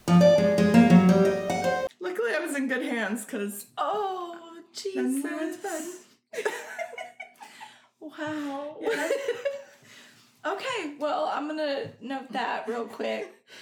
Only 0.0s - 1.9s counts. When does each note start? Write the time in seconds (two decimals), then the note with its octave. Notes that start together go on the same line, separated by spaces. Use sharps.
0.08 F3
0.21 D5
0.38 G#3
0.58 G#3
0.74 A#3
0.90 F#3
1.09 G3
1.25 D#5
1.50 F#5
1.64 C5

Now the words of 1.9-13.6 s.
Luckily, I was in good hands because Oh, then we went to bed. Wow. okay, well, I'm gonna note that real quick.